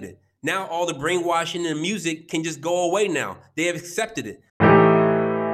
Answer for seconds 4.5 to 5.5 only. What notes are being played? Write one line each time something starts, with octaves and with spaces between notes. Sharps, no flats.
A2 E3 A3 D#4 G4